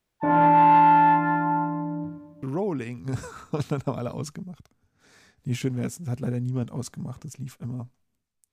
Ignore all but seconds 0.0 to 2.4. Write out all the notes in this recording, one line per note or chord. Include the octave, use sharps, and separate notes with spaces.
E3 D4 F4 A5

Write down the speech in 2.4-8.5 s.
Rolling. Und dann haben alle ausgemacht. Nee, schön wäre es, das hat leider niemand ausgemacht, das lief immer.